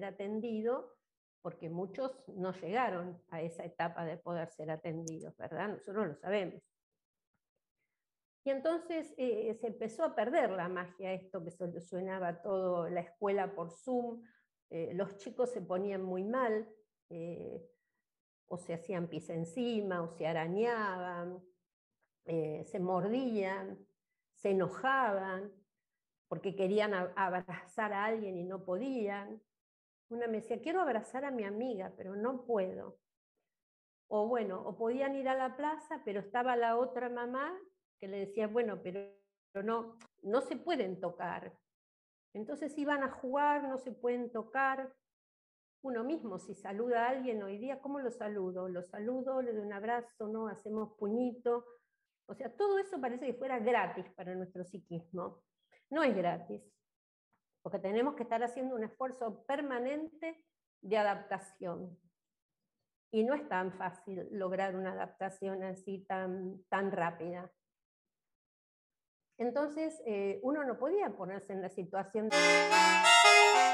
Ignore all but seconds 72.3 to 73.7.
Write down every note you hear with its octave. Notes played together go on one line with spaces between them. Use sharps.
F3 D4 G#4
F#3 E4 A5
E5 F5 A#5
G#4 D#5 F5
A5 A#5
C4 F#4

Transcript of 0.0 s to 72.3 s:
atendido, porque muchos no llegaron a esa etapa de poder ser atendidos, ¿verdad? Nosotros lo sabemos. Y entonces eh, se empezó a perder la magia, esto que solucionaba todo la escuela por Zoom, eh, los chicos se ponían muy mal, eh, o se hacían pis encima, o se arañaban, se mordían, se enojaban, porque querían abrazar a alguien y no podían. Una me decía, quiero abrazar a mi amiga, pero no puedo. O bueno, o podían ir a la plaza, pero estaba la otra mamá que le decía, bueno, pero no, no se pueden tocar. Entonces iban a jugar, no se pueden tocar. Uno mismo, si saluda a alguien hoy día, ¿cómo lo saludo? Lo saludo, le doy un abrazo, ¿no? Hacemos puñito. O sea, todo eso parece que fuera gratis para nuestro psiquismo. No es gratis, porque tenemos que estar haciendo un esfuerzo permanente de adaptación. Y no es tan fácil lograr una adaptación así tan, tan rápida. Entonces, eh, uno no podía ponerse en la situación